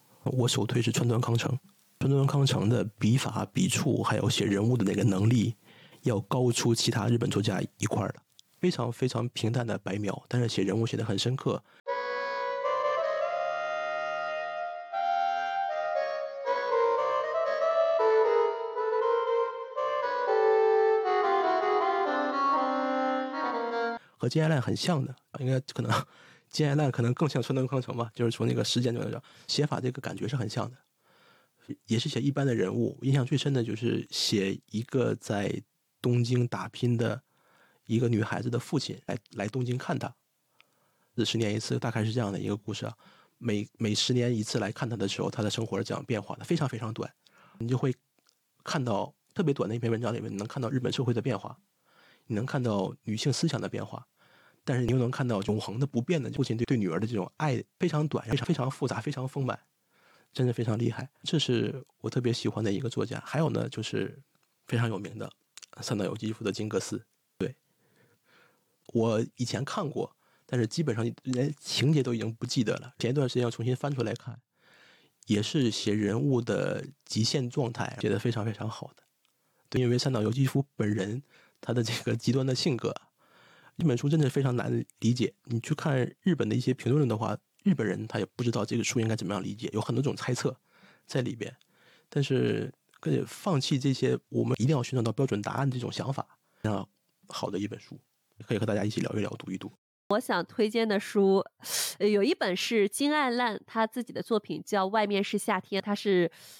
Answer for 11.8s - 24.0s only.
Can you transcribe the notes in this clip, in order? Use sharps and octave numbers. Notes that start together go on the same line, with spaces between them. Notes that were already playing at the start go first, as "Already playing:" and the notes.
B4 C#5
C5 D5
C5 D5
E5
C#5 D#5
D#5 F5
F5 G5
D#5 F5
C#5 D#5
B4 C#5
A#4 C5
C5 D5
D#5
E5
C#5 D#5
D5 E5
A4 B4
G#4 A#4
A4 B4
B4
A#4 C5
A#4 C5
C5 D5
B4 C#5
G4 A4
F#4 G#4
F4 G4
E4 F#4
F#4 G#4
F4 G4
C4 D4
C#4
D#4
C4 D4
C#4 D#4
B3
A#3
A#3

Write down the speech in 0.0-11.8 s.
我首推是川端康成。川端康成的笔法、笔触，还有写人物的那个能力，要高出其他日本作家一块的。非常非常平淡的白描，但是写人物写的很深刻，